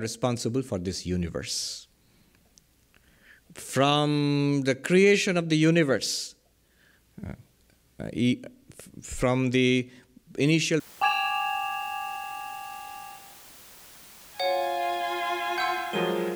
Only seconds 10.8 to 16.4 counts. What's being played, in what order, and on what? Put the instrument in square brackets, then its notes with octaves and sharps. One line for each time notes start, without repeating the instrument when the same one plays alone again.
[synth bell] G5 G#5 D6 G#6 E7 F7
[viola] F4 G#5 [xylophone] C#5 F#5
[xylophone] F#5 E6 [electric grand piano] C6 G6
[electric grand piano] F3 F#3 G#3 [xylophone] A#4 D#7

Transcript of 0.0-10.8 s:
responsible for this universe. From the creation of the universe, uh, uh, from the initial